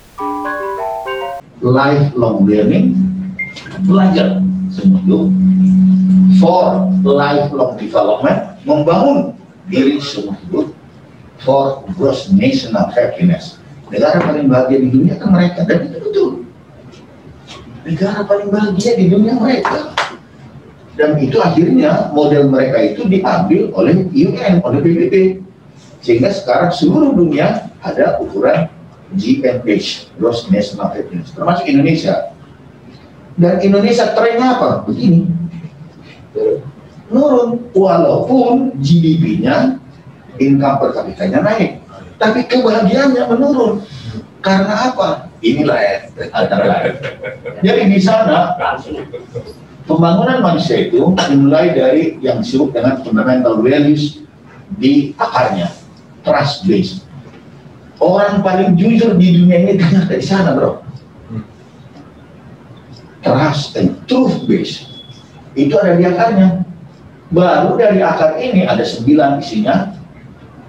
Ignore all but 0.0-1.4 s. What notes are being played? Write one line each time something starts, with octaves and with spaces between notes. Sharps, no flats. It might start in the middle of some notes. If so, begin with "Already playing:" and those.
D4 G#4 G5 B5 D6
D5 C6 C#6 F#6 G#6
G4 B5
A#4 E5 G5 A5
G4 C5 C6 G6 C#7 F7
C#5 F5 A#5